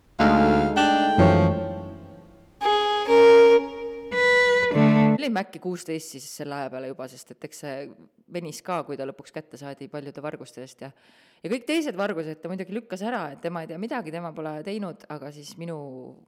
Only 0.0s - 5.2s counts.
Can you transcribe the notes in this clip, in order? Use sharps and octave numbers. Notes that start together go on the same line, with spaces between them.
D2 G#3 A3 D#4 F5
D4 G5
F#2 E3 F3 C#5
G#4
C#4 A#4
B4
D3 A3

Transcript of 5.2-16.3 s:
olime äkki kuusteist siis selle aja peale juba, sest et eks see venis ka, kui ta lõpuks kätte saadi paljude varguste eest ja ja kõik teised vargused ta muidugi lükkas ära, et tema ei tea midagi, tema pole teinud, aga siis minu